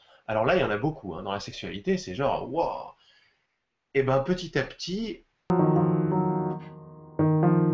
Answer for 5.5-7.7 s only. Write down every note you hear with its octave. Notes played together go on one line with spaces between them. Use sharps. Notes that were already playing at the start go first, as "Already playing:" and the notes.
Already playing: F3 F#3
D#3
F3
F#3
D#3
F3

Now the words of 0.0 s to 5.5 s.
Alors là, il y en a beaucoup. Hein. Dans la sexualité, c'est genre, wow Et eh ben petit à petit,